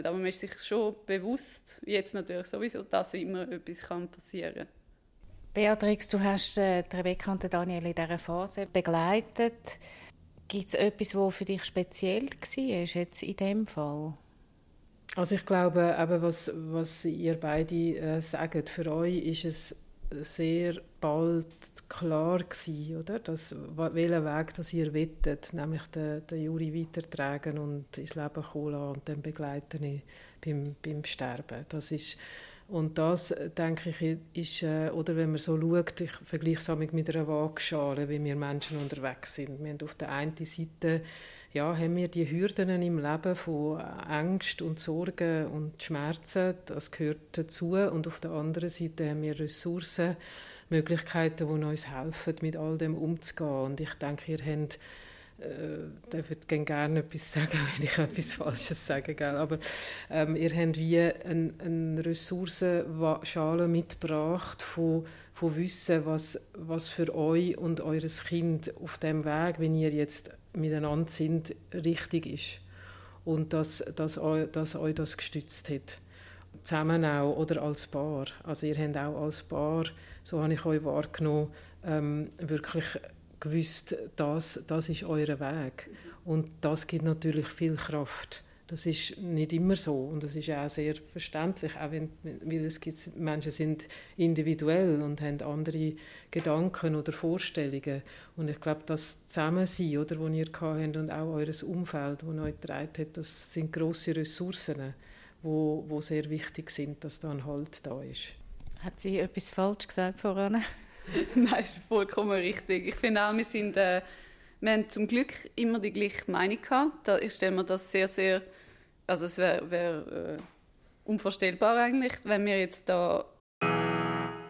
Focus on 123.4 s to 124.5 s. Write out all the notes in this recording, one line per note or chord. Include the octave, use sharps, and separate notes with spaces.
B1 E3 G#4 E6 D#7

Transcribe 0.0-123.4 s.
Aber man ist sich schon bewusst, jetzt natürlich sowieso, dass immer etwas kann passieren kann. Beatrix, du hast äh, Rebecca und Daniel in dieser Phase begleitet. Gibt es etwas, was für dich speziell war jetzt in dem Fall? Also ich glaube, eben, was, was ihr beide äh, sagt, für euch ist es sehr bald klar gewesen, oder? Dass, welchen Weg das ihr wettet, nämlich den, den Juri weitertragen und ins Leben kommen und dann begleiten beim, beim Sterben. Das ist und das, denke ich, ist, äh, oder wenn man so schaut, ich vergleiche es mit einer Waagschale, wie wir Menschen unterwegs sind. Wir haben auf der einen Seite, ja, haben wir die Hürden im Leben von Angst und Sorgen und Schmerzen, das gehört dazu. Und auf der anderen Seite haben wir Ressourcen, Möglichkeiten, die uns helfen, mit all dem umzugehen. Und ich denke, ihr habt äh, dürft gerne etwas sagen, wenn ich etwas Falsches sage. Gell? Aber ähm, ihr habt wie eine, eine Ressourcenschale mitgebracht von, von Wissen, was, was für euch und eures Kind auf dem Weg, wenn ihr jetzt miteinander sind, richtig ist. Und dass, dass, dass euch das gestützt hat. Zusammen auch oder als Paar. Also ihr habt auch als Paar, so habe ich euch wahrgenommen, ähm, wirklich gewusst, das, das ist euer Weg. Und das gibt natürlich viel Kraft. Das ist nicht immer so und das ist auch sehr verständlich, auch wenn, weil es gibt, Menschen sind individuell und haben andere Gedanken oder Vorstellungen und ich glaube, das Zusammensein, oder, wo ihr habt und auch eures Umfeld, das euch getragen hat, das sind grosse Ressourcen, wo, wo sehr wichtig sind, dass da ein Halt da ist. Hat sie etwas falsch gesagt vorhin? Nein, ist vollkommen richtig. Ich finde auch, wir sind, äh, wir haben zum Glück immer die gleiche Meinung gehabt. Da, ich stelle mir das sehr, sehr, also es wäre wär, äh, unvorstellbar eigentlich, wenn wir jetzt da,